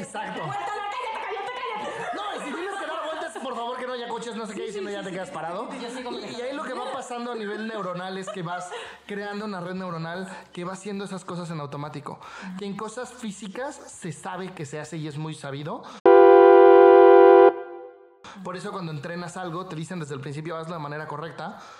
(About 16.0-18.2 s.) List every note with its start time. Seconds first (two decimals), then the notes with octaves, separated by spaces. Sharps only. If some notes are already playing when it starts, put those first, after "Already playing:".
16.06 F4 G4 B4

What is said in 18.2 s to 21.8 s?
Por eso cuando entrenas algo te dicen desde el principio hazlo de manera correcta.